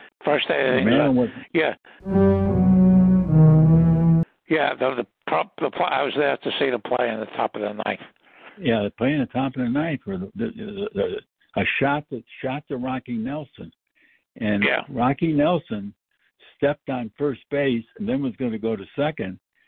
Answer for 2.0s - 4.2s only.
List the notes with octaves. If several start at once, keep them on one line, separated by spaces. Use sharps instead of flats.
F#2 G3
C2 B2 F#3
C2 C3
C2 B2 D#3
D#2 E3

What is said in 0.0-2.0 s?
first day. When Mantle uh, was Yeah,